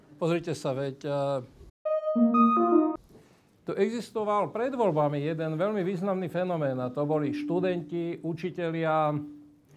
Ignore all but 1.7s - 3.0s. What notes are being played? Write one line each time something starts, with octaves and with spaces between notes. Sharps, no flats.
D#5
A#3
D#6
F4
D#4